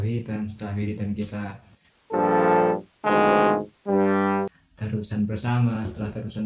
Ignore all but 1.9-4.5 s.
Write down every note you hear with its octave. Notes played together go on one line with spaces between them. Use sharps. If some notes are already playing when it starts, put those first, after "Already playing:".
A#1 G2 F3 G3 A4
D2 G#2 B2 D#3 F3 G#3
G2 G3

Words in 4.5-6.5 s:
tarusan bersama setelah tarusan